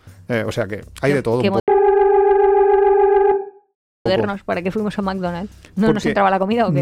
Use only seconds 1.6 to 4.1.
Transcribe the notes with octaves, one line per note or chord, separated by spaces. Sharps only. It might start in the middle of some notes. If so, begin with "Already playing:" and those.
G4 G#4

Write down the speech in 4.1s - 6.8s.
modernos, ¿para qué fuimos a McDonald's? ¿No nos entraba la comida o qué?